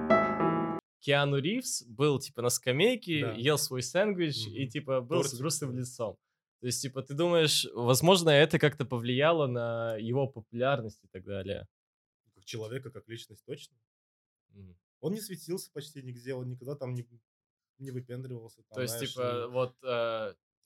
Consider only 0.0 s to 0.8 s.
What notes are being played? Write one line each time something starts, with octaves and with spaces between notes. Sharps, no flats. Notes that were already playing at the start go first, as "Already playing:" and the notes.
Already playing: D#2
G#1 E5
E3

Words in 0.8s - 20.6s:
Киану Ривз был, типа, на скамейке, Да. ел свой сэндвич и, типа, был с грустным лицом. То есть, типа, ты думаешь, возможно, это как-то повлияло на его популярность и так далее. Как человека, как личность, точно. Он не светился почти нигде, он никогда там не, не выпендривался. там, То есть, знаешь, типа, и- вот... э,